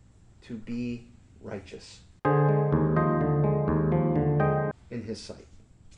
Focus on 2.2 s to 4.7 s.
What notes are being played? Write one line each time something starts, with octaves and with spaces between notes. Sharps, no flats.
D3 G#4 C5
G#3
D#2
F3 C5 D#5
D3
G#3
D#2
F3
D3
G#3 D#5 G5